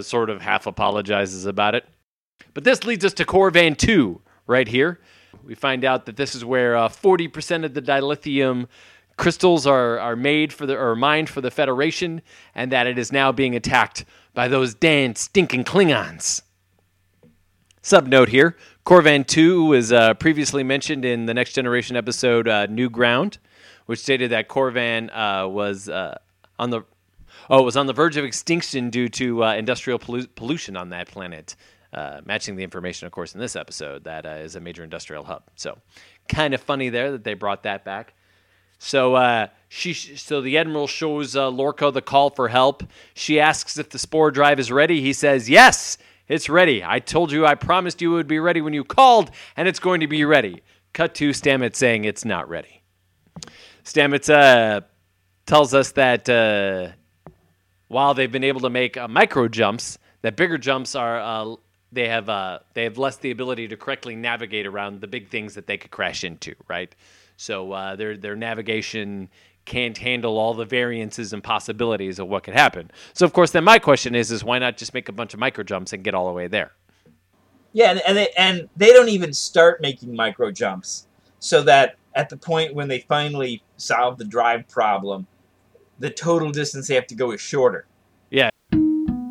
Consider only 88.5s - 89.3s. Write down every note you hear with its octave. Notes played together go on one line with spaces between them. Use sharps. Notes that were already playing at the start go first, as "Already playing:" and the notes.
D#4
B3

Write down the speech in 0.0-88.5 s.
sort of half apologizes about it. But this leads us to Corvan 2 right here. We find out that this is where uh, 40% of the dilithium crystals are, are made for the or mined for the Federation, and that it is now being attacked by those damn stinking Klingons. Subnote here Corvan 2 was uh, previously mentioned in the Next Generation episode uh, New Ground, which stated that Corvan uh, was uh, on the Oh, was on the verge of extinction due to uh, industrial pollu- pollution on that planet. Uh, matching the information, of course, in this episode, that uh, is a major industrial hub. So, kind of funny there that they brought that back. So, uh, she so the admiral shows uh, Lorca the call for help. She asks if the spore drive is ready. He says, "Yes, it's ready. I told you, I promised you it would be ready when you called, and it's going to be ready." Cut to Stamets saying it's not ready. Stamets uh, tells us that uh, while they've been able to make uh, micro jumps, that bigger jumps are they have uh, they have less the ability to correctly navigate around the big things that they could crash into, right? So uh, their their navigation can't handle all the variances and possibilities of what could happen. So of course, then my question is: is why not just make a bunch of micro jumps and get all the way there? Yeah, and and they, and they don't even start making micro jumps, so that at the point when they finally solve the drive problem, the total distance they have to go is shorter. Yeah,